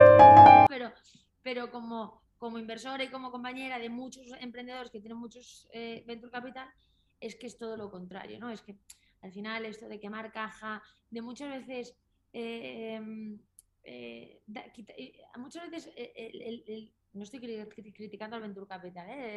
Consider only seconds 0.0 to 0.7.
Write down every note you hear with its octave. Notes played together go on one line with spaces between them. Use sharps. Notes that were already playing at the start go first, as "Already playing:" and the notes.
Already playing: G#2 C5 D5
G#5
G#5
G5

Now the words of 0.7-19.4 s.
pero, pero como, como inversora y como compañera de muchos emprendedores que tienen muchos eh, Venture Capital, es que es todo lo contrario, ¿no? Es que al final esto de quemar caja, de muchas veces... Eh, muchas veces el, no estoy criticando al Venture Capital, ¿eh?